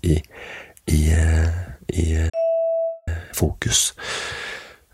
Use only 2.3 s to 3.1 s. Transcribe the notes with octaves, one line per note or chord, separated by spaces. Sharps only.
E5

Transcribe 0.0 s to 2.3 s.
i, i, i